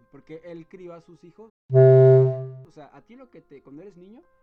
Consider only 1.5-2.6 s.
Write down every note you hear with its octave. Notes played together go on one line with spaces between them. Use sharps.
C3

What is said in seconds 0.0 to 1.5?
Porque él crió a sus hijos.